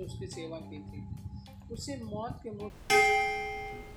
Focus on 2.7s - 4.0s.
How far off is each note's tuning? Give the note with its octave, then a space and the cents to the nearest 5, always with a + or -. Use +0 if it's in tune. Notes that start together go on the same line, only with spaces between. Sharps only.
G#4 +20 G5 +0